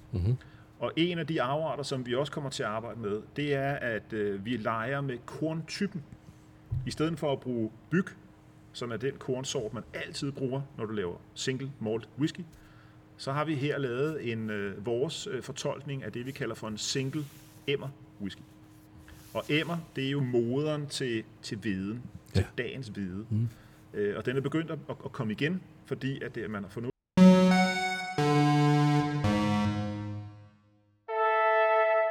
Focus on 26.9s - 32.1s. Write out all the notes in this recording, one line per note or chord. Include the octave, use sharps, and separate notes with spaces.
F#3
F#5
D3
G#2
A4 E5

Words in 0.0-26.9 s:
Mm-hmm. Og en af de afarter, som vi også kommer til at arbejde med, det er, at øh, vi leger med korntypen. I stedet for at bruge byg, som er den kornsort, man altid bruger, når du laver single malt whisky, så har vi her lavet en øh, vores øh, fortolkning af det, vi kalder for en single emmer whisky. Og emmer, det er jo moderen til, til viden, ja. til dagens hvide. Mm. Øh, og den er begyndt at, at komme igen, fordi at det, man har fundet